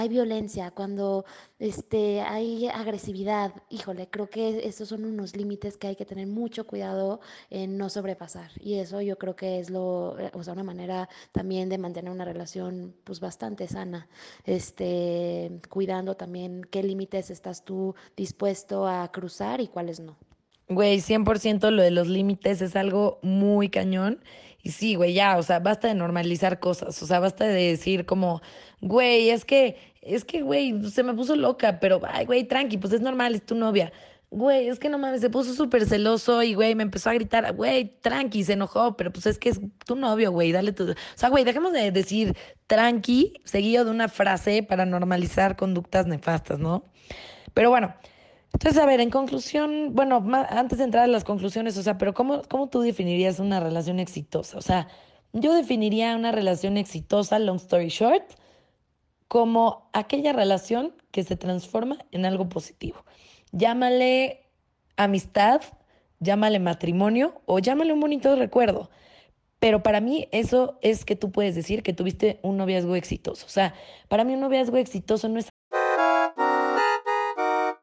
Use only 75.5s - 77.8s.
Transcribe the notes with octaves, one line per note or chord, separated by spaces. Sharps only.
F#4 A4 B4 C5 D#5 G5
E4 C#5 F5 G#5
C4 D4 F#4 A#4 A#5
G#4 B4 A5 A#5 F6 F#6
G#4 B4 A#5
D#4 F#4 A#4 F#5 D6